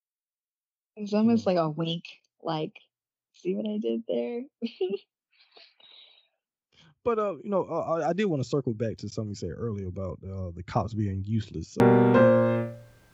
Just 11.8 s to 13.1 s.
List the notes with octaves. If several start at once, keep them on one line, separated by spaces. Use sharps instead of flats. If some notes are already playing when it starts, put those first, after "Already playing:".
Already playing: B2 G3 A#3
A#2 C5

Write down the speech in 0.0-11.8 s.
It's Yeah. almost mm. like a wink. Like, see what I did there? But uh, you know, uh, I did want to circle back to something you said earlier about uh, the cops being useless.